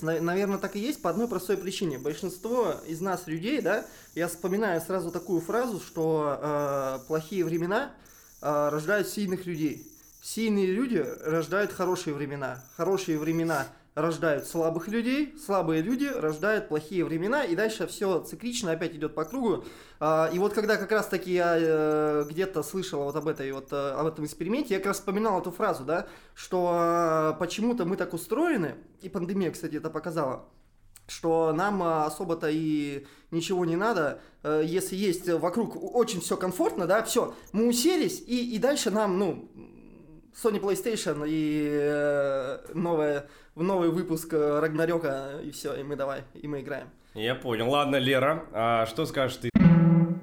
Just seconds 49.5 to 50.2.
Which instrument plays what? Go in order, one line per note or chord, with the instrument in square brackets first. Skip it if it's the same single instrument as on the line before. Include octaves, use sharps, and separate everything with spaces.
[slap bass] A3
F#3
E3